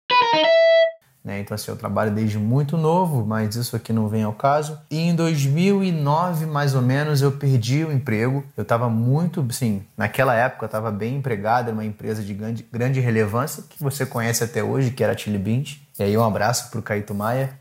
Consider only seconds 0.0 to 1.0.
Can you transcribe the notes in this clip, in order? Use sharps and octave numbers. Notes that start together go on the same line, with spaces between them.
B4
A#4
D#4
E5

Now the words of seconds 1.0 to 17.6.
Né? Então, assim, eu trabalho desde muito novo, mas isso aqui não vem ao caso. E em 2009, mais ou menos, eu perdi o emprego. Eu estava muito, sim, naquela época eu estava bem empregado, era uma empresa de grande, grande relevância, que você conhece até hoje, que era a Chili Beans. E aí um abraço pro Caíto Maia.